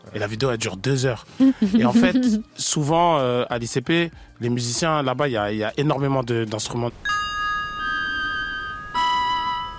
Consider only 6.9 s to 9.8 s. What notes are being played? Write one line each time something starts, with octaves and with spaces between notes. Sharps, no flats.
D#6 G#6
G6
B5 E6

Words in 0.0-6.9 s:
Et la vidéo elle dure deux heures. et en fait, souvent euh, à l'ICP, les musiciens là-bas, il y a, y a énormément de- d'instruments